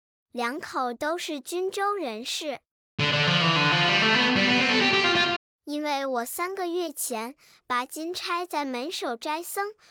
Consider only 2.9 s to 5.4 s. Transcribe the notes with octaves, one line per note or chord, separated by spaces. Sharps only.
D3
D3
F3
E3
D3
F3
G3
A3
B3
G3
B3
C4
A4
G4
G4
F4
F4